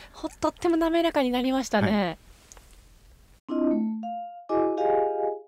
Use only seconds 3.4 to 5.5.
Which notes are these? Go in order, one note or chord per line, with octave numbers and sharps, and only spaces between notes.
C4 D4 E4 F4 D#5
A3
F5
E4 F#4 G#4 D#5 G#5 D6
F4 G4 G#4 D#5 F5 G#5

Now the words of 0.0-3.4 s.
ほとっても滑らかになりましたね、